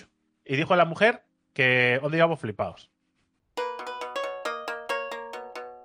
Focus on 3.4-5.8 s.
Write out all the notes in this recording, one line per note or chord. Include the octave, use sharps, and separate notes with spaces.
A#3 B4
B2
B4
B2
C#5
B2
A#3 D#5
A#3
A#3 C#5
A#3
B2
B2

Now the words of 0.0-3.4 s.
hecho. Y dijo la mujer que ¿dónde íbamos flipados?